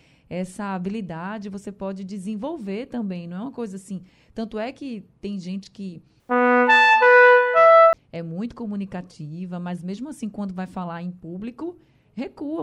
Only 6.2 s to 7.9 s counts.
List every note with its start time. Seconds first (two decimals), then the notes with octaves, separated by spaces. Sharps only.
6.30 B3
6.68 A5
7.02 B4
7.55 E5